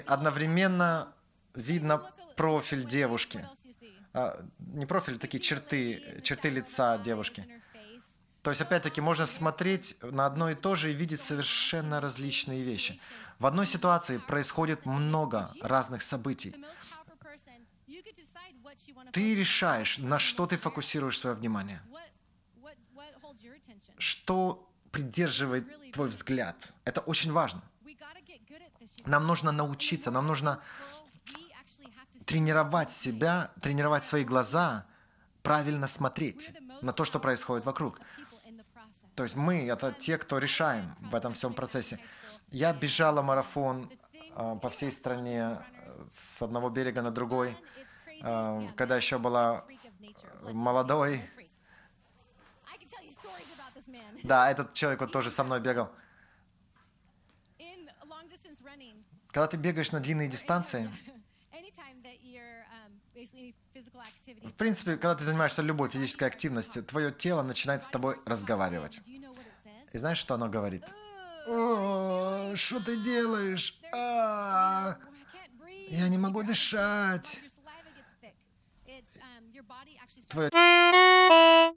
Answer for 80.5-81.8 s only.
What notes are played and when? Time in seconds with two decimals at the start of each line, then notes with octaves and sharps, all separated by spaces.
80.55 F4
80.92 F#4
81.30 E4